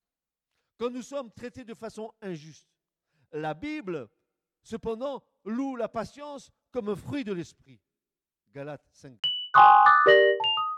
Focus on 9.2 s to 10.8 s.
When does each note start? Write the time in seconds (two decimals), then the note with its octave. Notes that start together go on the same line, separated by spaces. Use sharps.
9.24 F#7
9.54 G5 G#5 C6 C#6 D#6 F#6
9.86 D6 D#6 F#6 A6
10.06 G4 A#4 D5 A#6 F#7
10.40 A5 F7
10.57 D#6